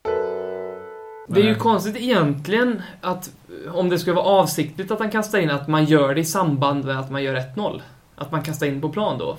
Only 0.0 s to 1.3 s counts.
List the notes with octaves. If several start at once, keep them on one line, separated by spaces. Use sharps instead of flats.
F#2 A4 B4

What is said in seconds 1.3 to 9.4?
Det är ju Eh, konstigt egentligen att om det skulle vara avsiktligt att han kastar in, att man gör det i samband med att man gör 1-0. Att man kastar in på plan då.